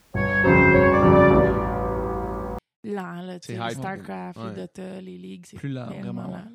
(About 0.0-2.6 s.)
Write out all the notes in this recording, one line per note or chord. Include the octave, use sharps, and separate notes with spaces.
G1 C#5
F2 C#3 F#3 C5
G1 C#5
D5
F2 C#3 F#3
D5
A1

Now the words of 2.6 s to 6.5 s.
lent. Là, tu sais. StarCraft, Ouais. les Dota, les ligues, c'est Plus lent, vraiment lent.